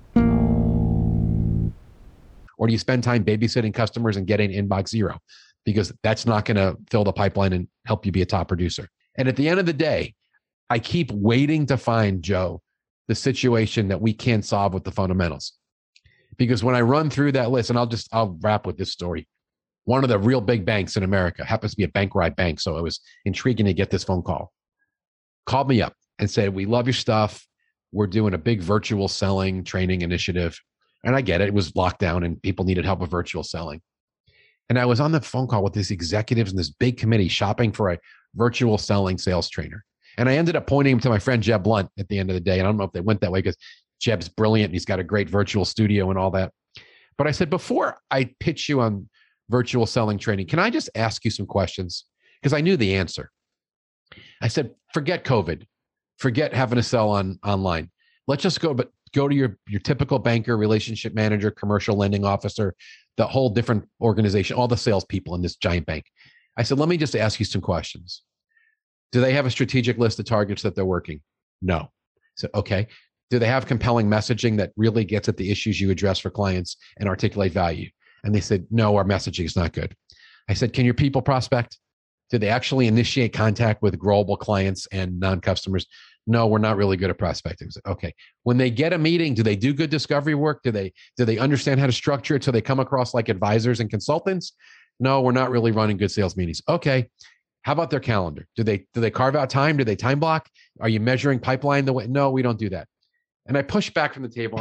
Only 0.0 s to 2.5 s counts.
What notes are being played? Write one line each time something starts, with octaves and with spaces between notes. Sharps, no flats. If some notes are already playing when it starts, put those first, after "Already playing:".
D1 A1 A#3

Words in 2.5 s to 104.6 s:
Or do you spend time babysitting customers and getting inbox zero? Because that's not going to fill the pipeline and help you be a top producer. And at the end of the day, I keep waiting to find, Joe, the situation that we can't solve with the fundamentals. Because when I run through that list, and I'll just, I'll wrap with this story one of the real big banks in America, happens to be a bank I bank. So it was intriguing to get this phone call. Called me up and said, We love your stuff. We're doing a big virtual selling training initiative. And I get it. It was lockdown and people needed help with virtual selling. And I was on the phone call with these executives in this big committee shopping for a virtual selling sales trainer. And I ended up pointing him to my friend Jeb Blount at the end of the day. And I don't know if they went that way because Jeb's brilliant. And he's got a great virtual studio and all that. But I said, before I pitch you on virtual selling training. Can I just ask you some questions? Because I knew the answer. I said, forget COVID, forget having to sell on online. let's just go, but go to your your typical banker, relationship manager, commercial lending officer, the whole different organization, all the salespeople in this giant bank. I said, let me just ask you some questions. Do they have a strategic list of targets that they're working? No. So, okay. Do they have compelling messaging that really gets at the issues you address for clients and articulate value? And they said, no, our messaging is not good. I said, can your people prospect? Do they actually initiate contact with global clients and non customers? No, we're not really good at prospecting. Okay. When they get a meeting, do they do good discovery work? Do they do they understand how to structure it so they come across like advisors and consultants? No, we're not really running good sales meetings. Okay. How about their calendar? Do they do they carve out time? Do they time block? Are you measuring pipeline the way? No, we don't do that. And I pushed back from the table.